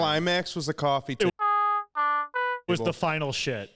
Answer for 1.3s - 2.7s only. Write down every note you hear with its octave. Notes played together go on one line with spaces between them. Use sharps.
G#4
D4
B4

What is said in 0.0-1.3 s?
climax was the coffee table.